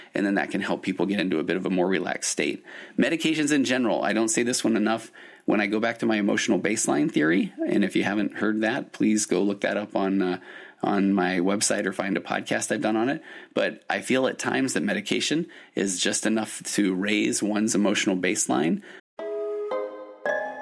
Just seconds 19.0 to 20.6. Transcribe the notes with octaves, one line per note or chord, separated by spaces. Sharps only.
E4 G#4
D#4 C5
C4 D5 D#5 G#5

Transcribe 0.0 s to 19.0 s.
and then that can help people get into a bit of a more relaxed state. Medications in general, I don't say this one enough. When I go back to my emotional baseline theory, and if you haven't heard that, please go look that up on. Uh, on my website or find a podcast I've done on it. But I feel at times that medication is just enough to raise one's emotional baseline